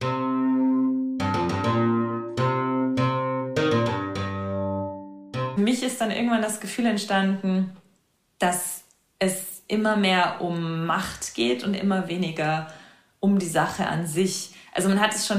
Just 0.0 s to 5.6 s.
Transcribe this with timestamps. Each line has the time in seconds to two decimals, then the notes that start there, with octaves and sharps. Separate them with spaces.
0.01 C3
1.20 G2
1.34 F2
1.49 G2
1.64 A#2
2.37 C3
2.97 C3
3.56 D#3
3.71 A#2
3.86 G2
4.15 G2
5.34 C3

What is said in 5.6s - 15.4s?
mich ist dann irgendwann das Gefühl entstanden, dass es immer mehr um Macht geht und immer weniger um die Sache an sich. Also man hat es schon